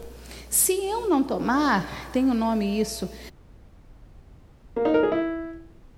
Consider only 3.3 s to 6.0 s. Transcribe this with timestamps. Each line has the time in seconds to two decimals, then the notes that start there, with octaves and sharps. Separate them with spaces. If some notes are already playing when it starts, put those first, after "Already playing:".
4.76 A#3
4.85 D#4
4.94 A#4
5.03 G#4
5.12 E4